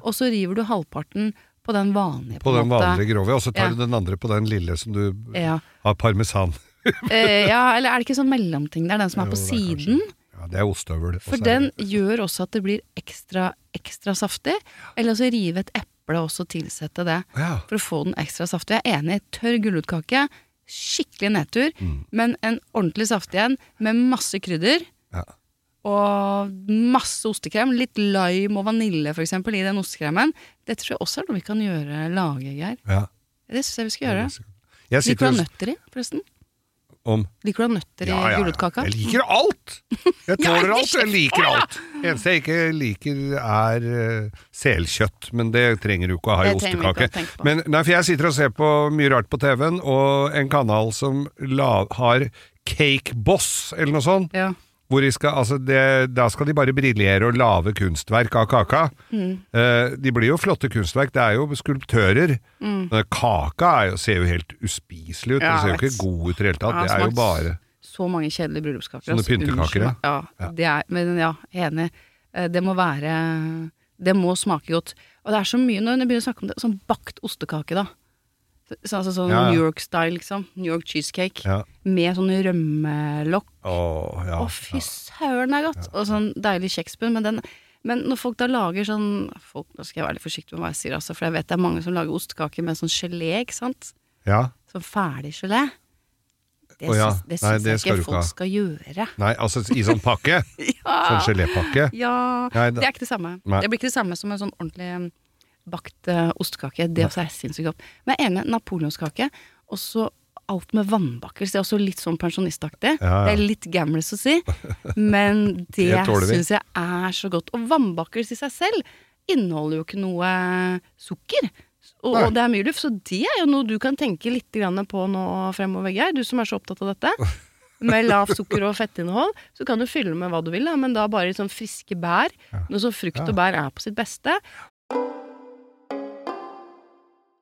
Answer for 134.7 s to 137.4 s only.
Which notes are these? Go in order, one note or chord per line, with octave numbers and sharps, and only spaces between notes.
C4 D4 B4
G#3 C#4
F4 G4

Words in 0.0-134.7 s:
Og så river du halvparten på den vanlige. På den en måte. vanlige grove, og så tar du den andre på den lille som du har parmesan. Eh, ja, eller er det ikke sånn mellomting Det er den som er på Jo, på siden. kanskje-? Ja, det er ostehøvel. For den gjør også at det blir ekstra, ekstra saftig. Eller altså rive et eple og også tilsette det, Ja. for å få den ekstra saftig. Jeg er enig, tørr gulrotkake, skikkelig nedtur, Mm. men en ordentlig saftig en med masse krydder. Ja. Og masse ostekrem. Litt lime og vanilje for eksempel i den ostekremen. Det tror jeg også er noe vi kan gjøre, lage, Geir. Ja. Det syns jeg vi skal gjøre. Jeg sitter ha nøtter i, forresten? Om Liker du nøtter i gulrotkaka? Jeg liker alt! Jeg tåler Ja, alt, jeg liker alt. Det Eneste jeg ikke liker er eh, selkjøtt, men det trenger du ikke å ha i ostekake. Men nei, for jeg sitter og ser på mye rart på TV-en, og en kanal som la, har Cake Boss, eller noe sånt. Ja. Hvor skal, altså det, da skal de bare briljere og lage kunstverk av kaka. Mm. Eh, de blir jo flotte kunstverk, det er jo skulptører. Mm. Men kaka er jo, ser jo helt uspiselig ut, Ja, den ser jo ikke god ut i det hele tatt. Det er jo bare Så mange kjedelige bryllupskaker. Sånne altså. pyntekaker, ja. Ja. Det er, men ja, enig. Eh, Det må være Det må smake godt. Og det er så mye når jeg begynner å snakke om det, sånn bakt ostekake, da. Så, altså sånn Ja, ja. New York-style, liksom. New York cheesecake. Ja. Med sånn rømmelokk. Åh, ja. Å, fy søren, det er godt! Og sånn deilig kjeksbunn. Men, men når folk da lager sånn folk, Nå skal jeg være litt forsiktig med hva jeg sier, altså, for jeg vet det er mange som lager ostekaker med sånn gelé, ikke sant? ja. Sånn ferdig gelé. Det oh, syns, det Nei, syns det jeg ikke folk skal gjøre. Nei, altså i sånn pakke. Ja. Sånn gelépakke. Ja, Nei, det er ikke det samme. Nei. Det blir ikke det samme som en sånn ordentlig bakt uh, ostekake. Det også er sinnssykt godt. Men jeg er enig, napoleonskake, og så alt med vannbakkelse. Det er også litt sånn pensjonistaktig. Ja, ja. Det er litt gamlis å si, men det Det syns jeg er så godt. Og vannbakkelse i seg selv inneholder jo ikke noe sukker. Og, og det er mye luft, så det er jo noe du kan tenke litt grann på nå fremover, Geir. Du som er så opptatt av dette. Med lavt sukker og fettinnhold, så kan du fylle med hva du vil, da, men da bare liksom friske bær. Noe som frukt og bær er på sitt beste.